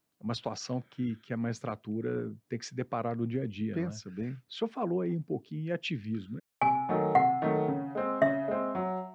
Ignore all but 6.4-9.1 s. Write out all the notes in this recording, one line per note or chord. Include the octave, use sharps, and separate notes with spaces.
C3 G#5
D#3 F#3 A3
C3 F#5
D#3 F#3 A3
C#3
G#3 C4
C#3 E5
G#3 C4
F#3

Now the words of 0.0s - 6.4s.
é uma situação que, que a magistratura tem que se deparar no dia a dia. É? Pensa é? bem. O senhor falou aí um pouquinho em ativismo.